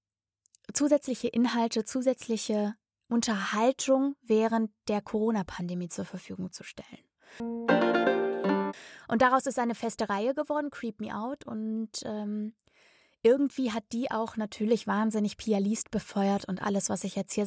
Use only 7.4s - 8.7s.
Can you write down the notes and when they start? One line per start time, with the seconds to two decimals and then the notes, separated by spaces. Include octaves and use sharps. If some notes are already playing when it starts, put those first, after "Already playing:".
Already playing: A#3
7.68 F3 A#3 D4 G4 C5
7.81 F4 A#4
7.94 F4 A#4
8.06 G4 C5
8.44 G3 D4